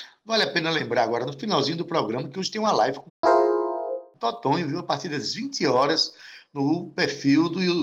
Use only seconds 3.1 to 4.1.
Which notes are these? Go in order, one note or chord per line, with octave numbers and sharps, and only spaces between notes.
E4 F4 G#4 A#4 C5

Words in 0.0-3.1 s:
Vale a pena lembrar agora, no finalzinho do programa, que hoje tem uma live com